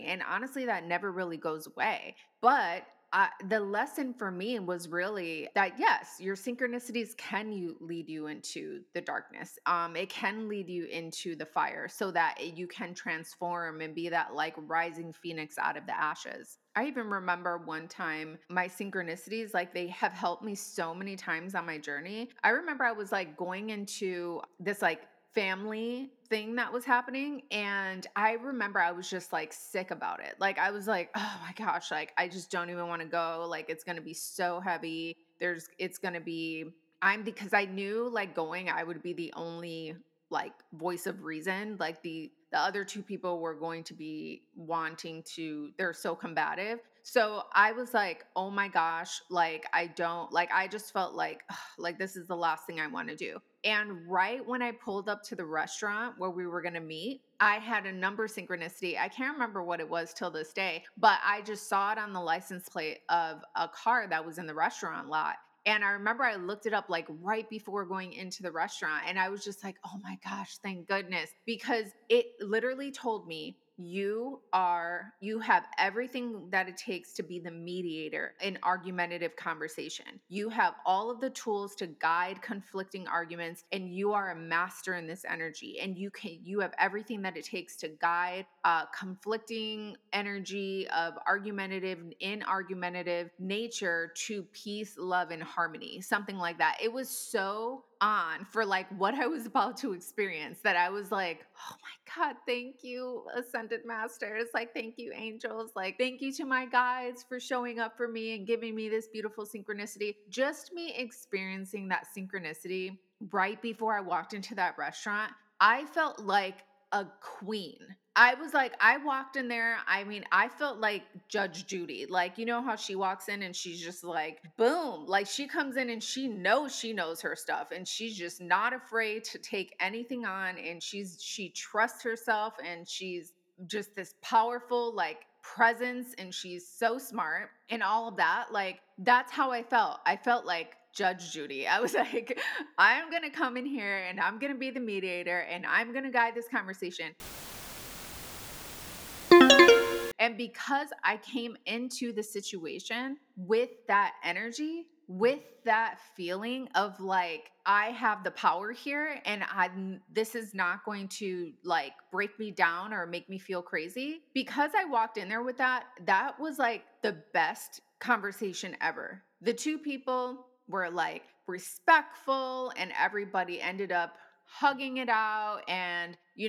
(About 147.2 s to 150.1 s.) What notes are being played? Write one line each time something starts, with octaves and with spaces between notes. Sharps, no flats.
F4
C4
C#5
F4
A#4